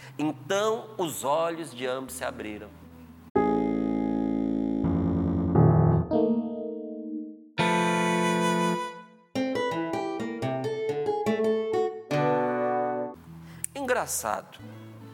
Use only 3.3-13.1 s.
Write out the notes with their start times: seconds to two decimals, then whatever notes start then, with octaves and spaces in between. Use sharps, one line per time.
3.35 A1 G#4
4.84 F2 E3 F3
5.55 D#1
6.11 A3 A#3 D#4
7.59 F3 A3 B4
9.35 C4
9.55 B4
9.71 E3
9.93 G4
10.20 A#3
10.42 C3
10.64 A4
10.89 D3
11.06 G#4
11.26 A3
11.44 A4
11.73 F#4
12.11 B2 D3 B3 D4 F#4 B4 D5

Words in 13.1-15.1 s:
Engraçado.